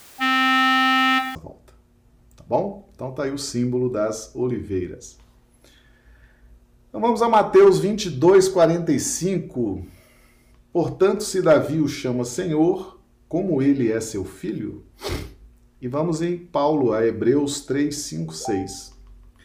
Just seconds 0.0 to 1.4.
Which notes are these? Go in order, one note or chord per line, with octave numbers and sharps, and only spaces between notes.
C4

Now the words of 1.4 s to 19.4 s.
volta. Tá bom? Então tá aí o símbolo das oliveiras. Então vamos a Mateus 22, 45. Portanto, se Davi o chama Senhor, como ele é seu filho? E vamos em Paulo, a Hebreus 3, 5, 6.